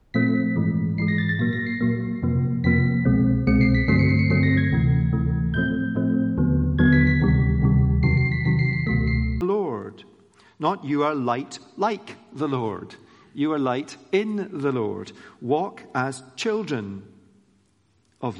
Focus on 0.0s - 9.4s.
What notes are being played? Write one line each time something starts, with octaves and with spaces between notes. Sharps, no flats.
A#2 F3 A3 C4 B6
G#2 E3 G#3
G#2 E3 G#3 C7
A#6
A6
A6
A#2 F#3 A#3 A#6
A#6
C7
A#2 F#3 A#3
F2 C3 F3 A#3
F2 C3 F3 A#3 B6
C2 B2 G#3 C4
C2 B2 G#3 C4 C#7
C7
B6
G2 D3 F#3 A3 C4 C7
C#7
C7
C#7
G2 D3 F#3 A3 C4 C7
A#6
G#6
D2 C3 E3 A3
D2 C3 E3 A3
A2 F3 A3 C4 G6
A2 F3 A3 C4
D#2 D3 F#3 B3
D#2 D3 F#3 B3 G#6
B6
B6
D2 C3 D#3 G3
D2 C3 D#3 G3
E2 C3 D#3 F#3 C7
C7
B6
E2 C3 D#3 F#3 B6
C7
C7
C#2 B2 F#3 A3 B6
C7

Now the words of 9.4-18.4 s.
Lord. Not you are light like the Lord. You are light in the Lord. Walk as children of